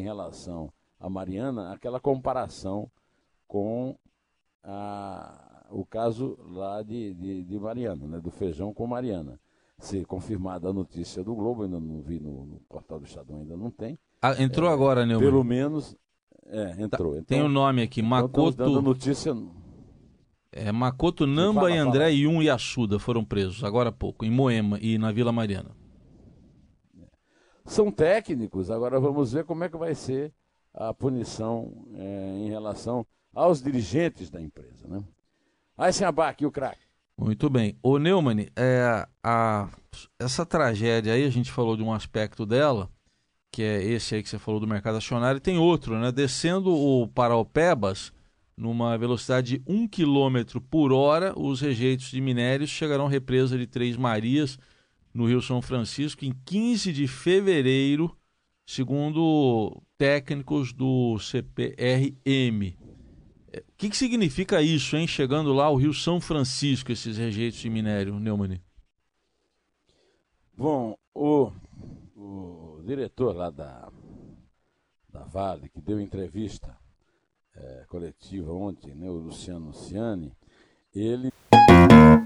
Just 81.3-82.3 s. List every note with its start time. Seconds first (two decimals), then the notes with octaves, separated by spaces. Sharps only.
81.53 G#5
81.68 F2
81.90 D#2